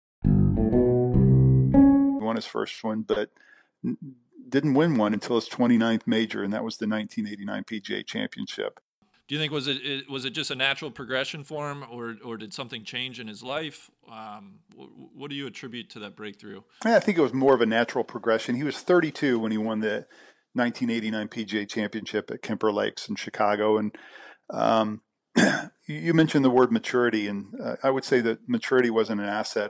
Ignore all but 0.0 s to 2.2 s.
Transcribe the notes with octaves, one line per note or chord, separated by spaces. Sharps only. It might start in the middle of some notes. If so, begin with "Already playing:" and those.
G1
A2
B2
C2
C#4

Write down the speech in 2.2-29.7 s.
won his first one, but n- didn't win one until his 29th major, and that was the 1989 PGA Championship. Do you think was it, was it just a natural progression for him, or or did something change in his life? Um, what, do you attribute to that breakthrough? I think it was more of a natural progression. He was 32 when he won the 1989 PGA Championship at Kemper Lakes in Chicago, and um, you mentioned the word maturity, and uh, I would say that maturity wasn't an asset